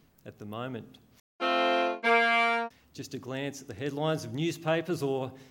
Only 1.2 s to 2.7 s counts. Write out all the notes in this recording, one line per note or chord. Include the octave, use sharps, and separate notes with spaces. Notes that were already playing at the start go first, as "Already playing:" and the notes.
A3 C4 F4
A#3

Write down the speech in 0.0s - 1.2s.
at the moment.